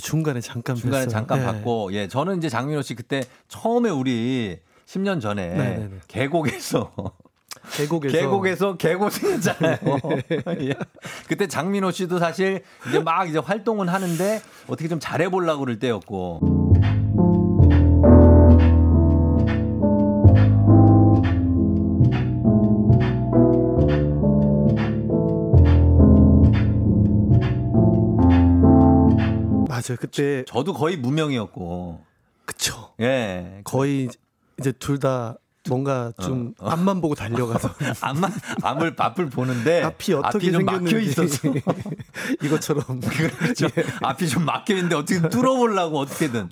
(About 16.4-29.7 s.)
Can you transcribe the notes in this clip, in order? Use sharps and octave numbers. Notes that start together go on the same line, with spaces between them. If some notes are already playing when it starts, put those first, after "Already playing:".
Already playing: F2 D3 F3 G#3
G#1
G#2 F3
E1
E2 B2 A3 D4
E2
D3 A3 E4
A2
G#3 D4
G#1
G#2 E3 G#3 C4
F2
E3 G#3
B1
A2 G#3
B1
B2 B3 E4
D2
D3 G#3 D4
A2
E3 A3
E1
D2 C3 G#3
A1
G#2 F3
B1
A2 F3
F2
D3 A3 C4 E4
A2
G#3 C4